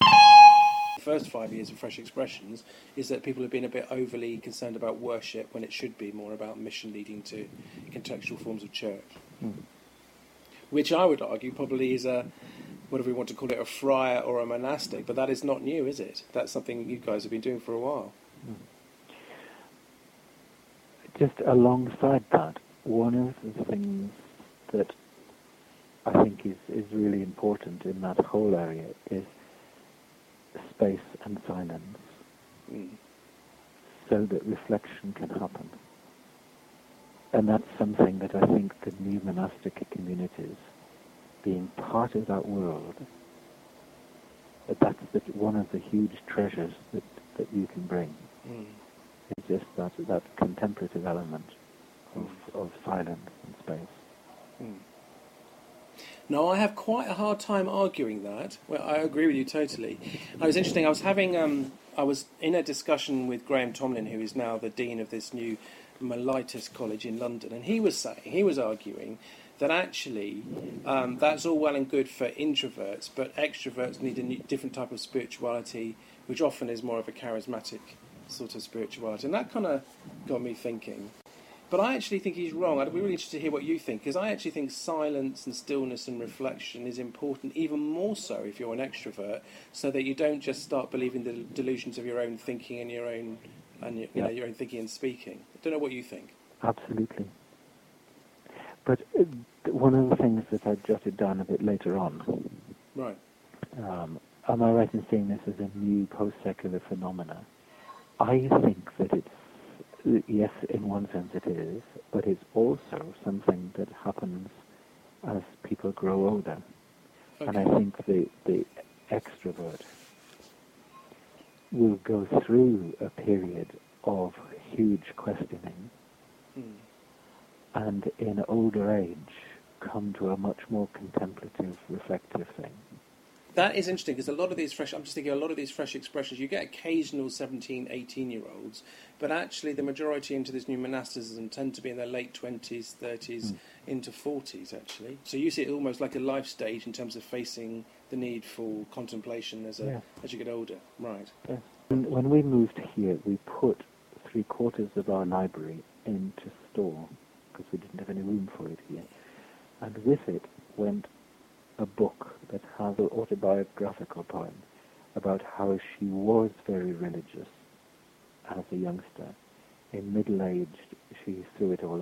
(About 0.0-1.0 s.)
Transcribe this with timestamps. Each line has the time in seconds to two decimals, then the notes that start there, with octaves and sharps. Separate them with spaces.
0.02 C6
0.07 A5
0.13 G#5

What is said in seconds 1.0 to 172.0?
the first five years of Fresh Expressions is that people have been a bit overly concerned about worship when it should be more about mission leading to contextual forms of church, Mm. which I would argue probably is a whatever we want to call it, a friar or a monastic, but that is not new, is it? That's something you guys have been doing for a while. Just alongside that, one of the things that I think is, is really important in that whole area is space and silence Mm. so that reflection can happen. And that's something that I think the new monastic communities, being part of that world, that that's the, one of the huge treasures that, that you can bring. Mm. It's just that, that contemplative element of, of silence and space. Mm. No, I have quite a hard time arguing that. Well, I agree with you totally. It was interesting. I was having, um, I was in a discussion with Graham Tomlin, who is now the dean of this new Mellitus College in London, and he was saying, he was arguing that actually um, that's all well and good for introverts, but extroverts need a new, different type of spirituality, which often is more of a charismatic sort of spirituality, and that kind of got me thinking. But I actually think he's wrong. I'd be really interested to hear what you think, because I actually think silence and stillness and reflection is important, even more so if you're an extrovert, so that you don't just start believing the delusions of your own thinking and your own, and you, you know, your own thinking and speaking. I don't know what you think. Absolutely. But uh, one of the things that I jotted down a bit later on, Right. um, am I right in saying this is a new post-secular phenomena? I think that it's, yes, in one sense it is, but it's also something that happens as people grow older. And I think the, the extrovert will go through a period of huge questioning Hmm. and in older age come to a much more contemplative, reflective thing. That is interesting because a lot of these fresh, I'm just thinking, a lot of these fresh expressions, you get occasional 17, 18 year olds, but actually the majority into this new monasticism tend to be in their late 20s, 30s, Mm. into 40s actually. So you see it almost like a life stage in terms of facing the need for contemplation as, a, Yeah. as you get older. Right. Yes. When, when we moved here, we put three quarters of our library into store because we didn't have any room for it here. And with it went a book that has an autobiographical poem about how she was very religious as a youngster. In middle age, she threw it all